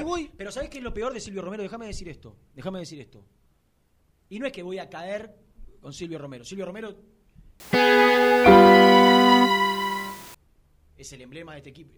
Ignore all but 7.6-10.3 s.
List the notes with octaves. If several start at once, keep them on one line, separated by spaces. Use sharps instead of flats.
B3 G#4
G3 F4 B5 D7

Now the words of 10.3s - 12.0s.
es el emblema de este equipo.